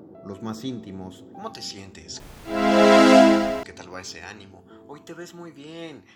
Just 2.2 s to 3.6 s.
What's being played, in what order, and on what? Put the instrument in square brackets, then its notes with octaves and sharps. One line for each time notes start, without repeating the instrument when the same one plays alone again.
[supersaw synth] G#3 C4 E4 E5 F5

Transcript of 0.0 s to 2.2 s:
los más íntimos. ¿Cómo te sientes?